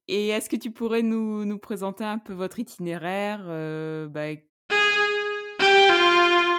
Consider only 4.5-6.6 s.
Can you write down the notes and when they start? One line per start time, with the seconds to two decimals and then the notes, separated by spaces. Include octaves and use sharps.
4.70 G#4
5.60 G4
5.89 F4